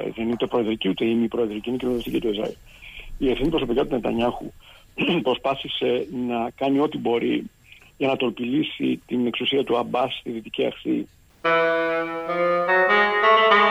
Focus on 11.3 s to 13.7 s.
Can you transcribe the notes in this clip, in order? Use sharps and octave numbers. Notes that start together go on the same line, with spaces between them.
E3
F3
F#3
G#3
A3
A3
G#3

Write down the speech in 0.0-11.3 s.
Δεν είναι ούτε προεδρική ούτε ημιπροεδρική, είναι κοινοβουλευτική του Ισραήλ. Η ευθύνη προσωπικά του Νετανιάχου προσπάθησε να κάνει ό,τι μπορεί για να τορπιλήσει την εξουσία του Αμπάς στη Δυτική Αχθή